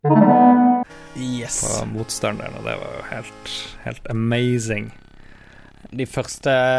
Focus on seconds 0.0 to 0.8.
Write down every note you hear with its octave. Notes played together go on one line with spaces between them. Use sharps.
D3
D#4
A3
G3
B3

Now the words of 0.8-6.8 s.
yes. på motstanderen, og det var jo helt, helt amazing. De første